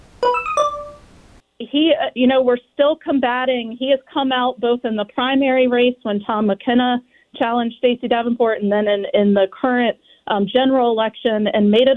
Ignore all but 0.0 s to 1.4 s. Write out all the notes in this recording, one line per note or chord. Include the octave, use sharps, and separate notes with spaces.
B4
E6
D#6
D5